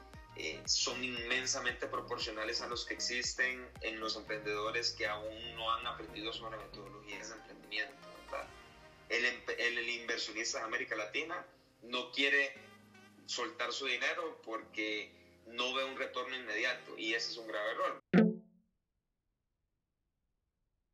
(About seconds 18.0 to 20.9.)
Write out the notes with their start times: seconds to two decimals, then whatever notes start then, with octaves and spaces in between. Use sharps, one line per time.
18.13 F3 F#3 A3